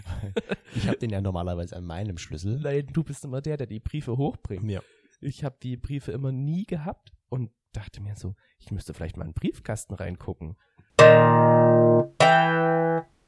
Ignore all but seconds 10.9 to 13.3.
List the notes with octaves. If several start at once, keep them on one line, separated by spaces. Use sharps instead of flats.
A#2 D#3
E3 G5